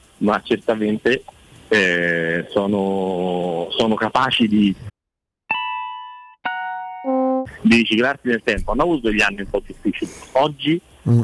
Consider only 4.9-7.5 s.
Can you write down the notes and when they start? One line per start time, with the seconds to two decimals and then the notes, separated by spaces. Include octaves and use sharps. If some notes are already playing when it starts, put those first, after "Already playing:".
5.51 A5 B5
6.45 F#5 A#5 F#6
7.06 C4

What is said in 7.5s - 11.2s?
di, riciclarsi nel tempo. Hanno avuto degli anni un po' difficili. Oggi, mm.